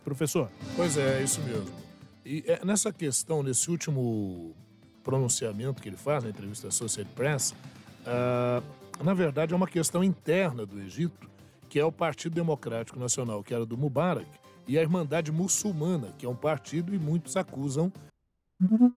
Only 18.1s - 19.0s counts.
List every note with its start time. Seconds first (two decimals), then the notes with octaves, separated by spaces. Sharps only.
18.60 F#3
18.70 A3
18.79 B3